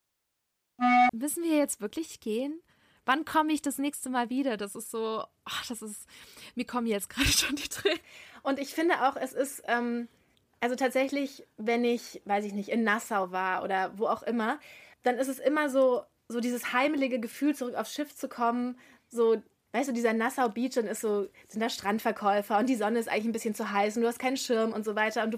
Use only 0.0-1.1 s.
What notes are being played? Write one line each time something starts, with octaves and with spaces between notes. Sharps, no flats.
B3 F#5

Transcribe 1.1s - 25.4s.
müssen wir jetzt wirklich gehen? Wann komme ich das nächste Mal wieder? Das ist so, oh, das ist, mir kommen jetzt gerade schon die Tränen. Und ich finde auch, es ist, ähm, also tatsächlich, wenn ich, weiß ich nicht, in Nassau war oder wo auch immer, dann ist es immer so, so dieses heimelige Gefühl, zurück aufs Schiff zu kommen, so weißt du, dieser Nassau Beach und ist so, sind da Strandverkäufer und die Sonne ist eigentlich ein bisschen zu heiß und du hast keinen Schirm und so weiter und du